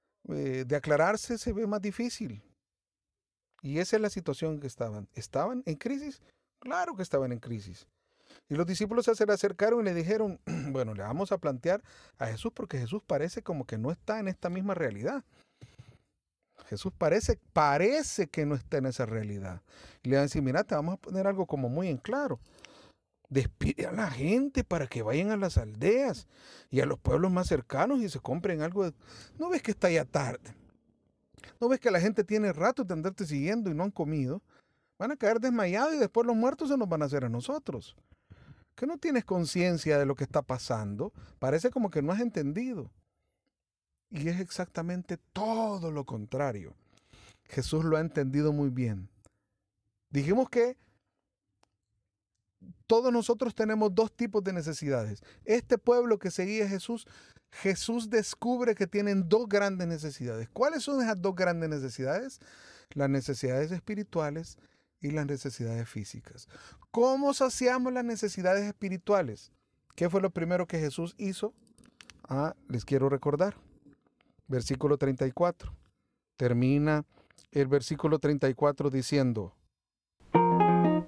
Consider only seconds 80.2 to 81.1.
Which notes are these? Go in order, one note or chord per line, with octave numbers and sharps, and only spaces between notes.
F3 A#4
F2
G#4
F3
D#4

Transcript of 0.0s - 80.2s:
eh, de aclararse, se ve más difícil. Y esa es la situación que estaban. ¿Estaban en crisis? Claro que estaban en crisis. Y los discípulos se acercaron y le dijeron, bueno, le vamos a plantear a Jesús porque Jesús parece como que no está en esta misma realidad. Jesús parece, parece que no está en esa realidad. Y le van a decir, mira, te vamos a poner algo como muy en claro. Despide a la gente para que vayan a las aldeas y a los pueblos más cercanos y se compren algo. ¿No ves que está ya tarde? ¿No ves que la gente tiene rato de andarte siguiendo y no han comido? Van a caer desmayados y después los muertos se nos van a hacer a nosotros. Que no tienes conciencia de lo que está pasando. Parece como que no has entendido. Y es exactamente todo lo contrario. Jesús lo ha entendido muy bien. Dijimos que todos nosotros tenemos dos tipos de necesidades. Este pueblo que seguía a Jesús, Jesús descubre que tienen dos grandes necesidades. ¿Cuáles son esas dos grandes necesidades? Las necesidades espirituales y las necesidades físicas. ¿Cómo saciamos las necesidades espirituales? ¿Qué fue lo primero que Jesús hizo? Ah, les quiero recordar versículo 34. Termina el versículo 34 diciendo,